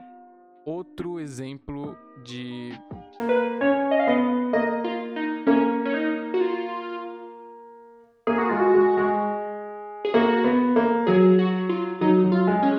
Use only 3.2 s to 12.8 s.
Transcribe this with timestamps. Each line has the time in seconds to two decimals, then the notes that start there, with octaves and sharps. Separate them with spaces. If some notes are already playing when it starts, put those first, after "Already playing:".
Already playing: A#3
3.29 B4
3.61 C#4 C#5
3.91 D#5
4.00 F5
4.07 B3 D#5
4.53 A#3 D#5
4.84 F4
5.16 D#4
5.47 A#3 C#4
5.85 C#4
5.94 D#4
6.34 F#4
6.40 F4
8.27 A#3 G#4
8.38 F#4
8.49 G#3 F4
8.60 F#4
8.74 G#3
8.97 G#3
10.05 G#4
10.14 A#3 F#4
10.44 B3
10.76 A#3
11.07 F#3 G#4
11.39 F#4
11.69 F4
12.01 F#3 D#4
12.24 F#3
12.32 F4
12.47 G#3
12.63 C#4